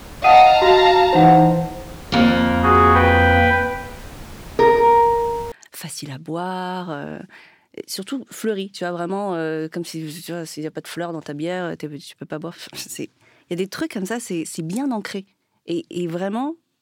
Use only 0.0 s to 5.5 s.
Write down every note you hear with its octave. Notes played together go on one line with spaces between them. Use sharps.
D#5 F5 F#5 A5 A#5 D#6 D#7
F#4
E3 D#4 B4 C5 F#5
F2 A#3
F#4 G#4
B4 G5
A#4